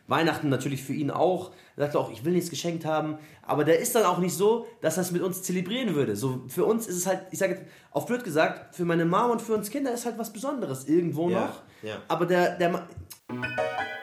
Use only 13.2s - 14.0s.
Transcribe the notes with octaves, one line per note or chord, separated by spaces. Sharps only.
B2
F#6 A6 D#7
A#4 C#5 D#5 F#5
G5 F#6 G#6 B6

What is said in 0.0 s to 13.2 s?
Weihnachten natürlich für ihn auch. Er sagt auch, ich will nichts geschenkt haben. Aber der ist dann auch nicht so, dass er es mit uns zelebrieren würde. So, für uns ist es halt, ich sage auf blöd gesagt, für meine Mama und für uns Kinder ist halt was Besonderes irgendwo Ja, noch. ja. Aber der, der,